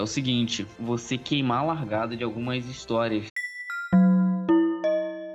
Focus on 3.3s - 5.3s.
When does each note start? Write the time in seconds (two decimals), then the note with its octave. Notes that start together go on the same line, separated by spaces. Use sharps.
3.36 B6
3.70 F6
3.93 F#3
4.49 E4
4.84 D#5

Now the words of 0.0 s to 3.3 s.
é o seguinte, você queimar a largada de algumas histórias,